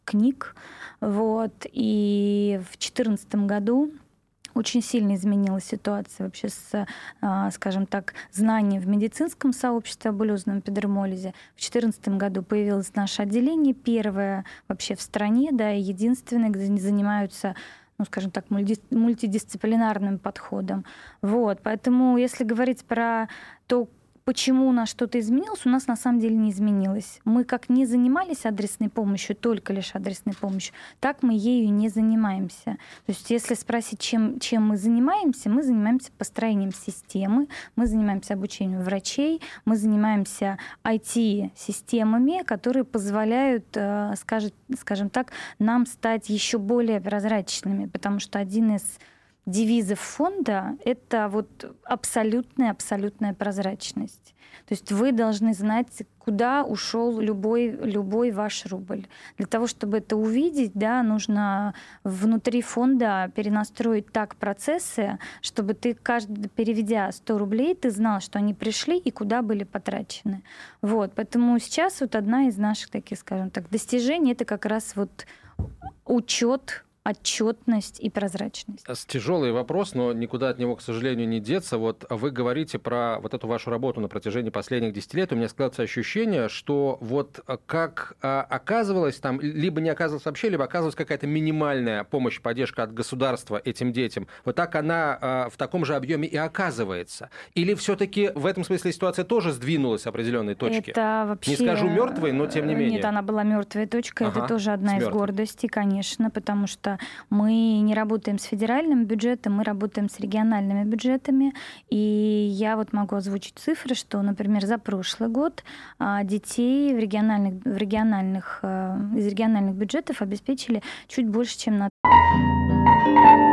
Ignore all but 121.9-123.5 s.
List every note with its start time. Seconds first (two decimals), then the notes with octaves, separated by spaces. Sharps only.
122.05 B5
122.12 E2 A#5
122.30 C#3 E3 G3 B3
122.49 E2
122.68 C#3 E3 G3 B3
122.86 A3 A#5
123.05 D4 G4 C5
123.16 A#5
123.24 A3 A5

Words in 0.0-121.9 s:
книг. Вот. И в 2014 году очень сильно изменилась ситуация вообще с, а, скажем так, знанием в медицинском сообществе о булезном эпидермолизе. В 2014 году появилось наше отделение, первое вообще в стране, да, и единственное, где занимаются ну, скажем так, мультидисциплинарным подходом. Вот, поэтому, если говорить про то, Почему у нас что-то изменилось? У нас на самом деле не изменилось. Мы как не занимались адресной помощью, только лишь адресной помощью, так мы ею не занимаемся. То есть если спросить, чем, чем мы занимаемся, мы занимаемся построением системы, мы занимаемся обучением врачей, мы занимаемся IT-системами, которые позволяют, э, скажем, скажем так, нам стать еще более прозрачными, потому что один из девизов фонда— это вот абсолютная-абсолютная прозрачность. То есть вы должны знать, куда ушел любой, любой ваш рубль. Для того, чтобы это увидеть, да, нужно внутри фонда перенастроить так процессы, чтобы ты, каждый, переведя 100 рублей, ты знал, что они пришли и куда были потрачены. Вот, поэтому сейчас вот одна из наших таких, скажем так, достижений— это как раз вот учет отчетность и прозрачность. Тяжелый вопрос, но никуда от него, к сожалению, не деться. Вот вы говорите про вот эту вашу работу на протяжении последних 10 лет. У меня складывается ощущение, что вот как а, оказывалось там, либо не оказывалась вообще, либо оказывалась какая-то минимальная помощь, поддержка от государства этим детям. Вот так она а, в таком же объеме и оказывается. Или все-таки в этом смысле ситуация тоже сдвинулась с определенной точки? Это вообще... Не скажу мертвой, но тем не менее. Нет, она была мертвой точкой. Ага, Это тоже одна из гордостей, конечно, потому что мы не работаем с федеральным бюджетом, мы работаем с региональными бюджетами. И я вот могу озвучить цифры, что, например, за прошлый год а, детей в региональных, в региональных, э, из региональных бюджетов обеспечили чуть больше, чем на